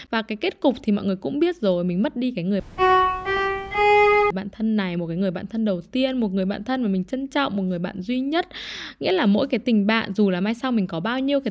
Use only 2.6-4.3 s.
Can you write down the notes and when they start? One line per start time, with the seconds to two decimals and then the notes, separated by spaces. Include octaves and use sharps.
2.78 F#4
3.25 G4
3.73 G#4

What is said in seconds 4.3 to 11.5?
bạn thân này một cái người bạn thân đầu tiên một người bạn thân mà mình trân trọng một người bạn duy nhất. Nghĩa là mỗi cái tình bạn dù là mai sau mình có bao nhiêu cái